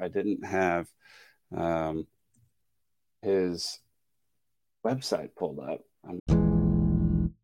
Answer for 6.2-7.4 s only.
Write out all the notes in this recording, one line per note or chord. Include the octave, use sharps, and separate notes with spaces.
D#1 A#1 E3 G#3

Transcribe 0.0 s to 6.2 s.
I didn't have um, his website pulled up. I'm